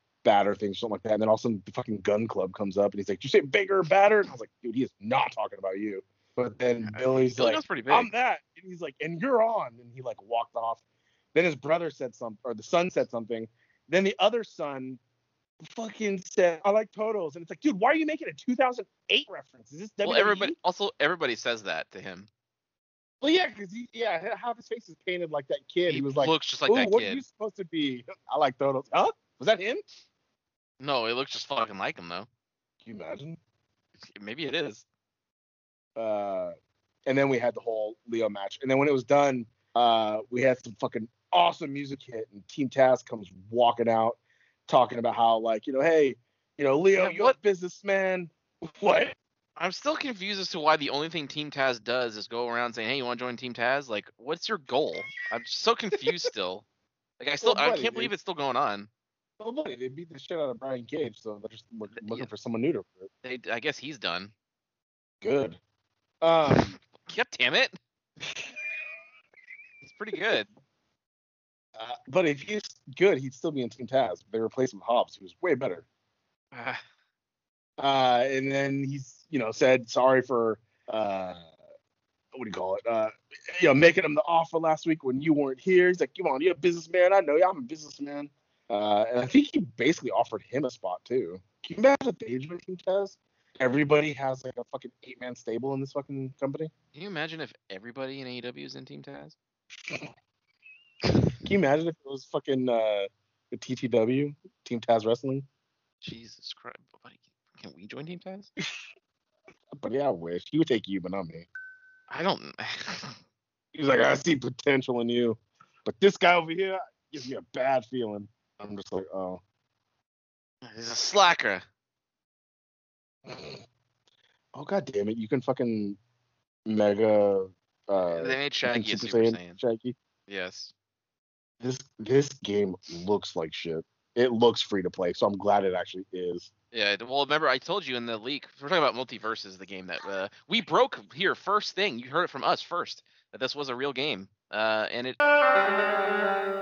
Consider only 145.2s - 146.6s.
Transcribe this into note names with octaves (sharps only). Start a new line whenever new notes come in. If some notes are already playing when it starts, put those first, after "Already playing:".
Already playing: D4
C4
G3
G#3
G#3
G3
G#3
G3